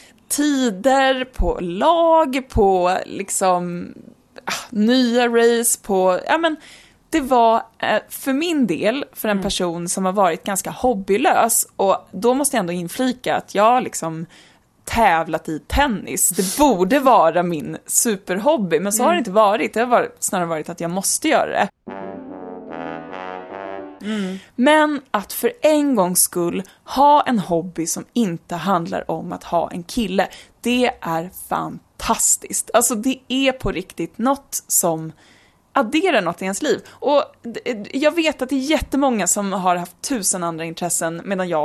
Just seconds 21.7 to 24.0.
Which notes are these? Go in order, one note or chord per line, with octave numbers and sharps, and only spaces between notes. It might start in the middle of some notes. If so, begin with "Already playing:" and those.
G2 G3
F#3 A3
C4
F#2 D4
A3 C4
E2 D4
C4
B3 D4
F#2
G2 D4 F#4
E4 G4
D4 F#4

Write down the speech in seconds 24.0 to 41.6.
Mm. Men att för en gångs skull ha en hobby som inte handlar om att ha en kille, det är fantastiskt. Alltså det är på riktigt något som adderar något i ens liv. Och jag vet att det är jättemånga som har haft tusen andra intressen medan jag har